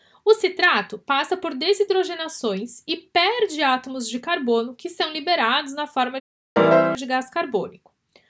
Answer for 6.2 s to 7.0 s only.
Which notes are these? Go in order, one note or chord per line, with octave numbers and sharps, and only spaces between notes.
E3 G3 C4 E4 A#4 D5
C5 E5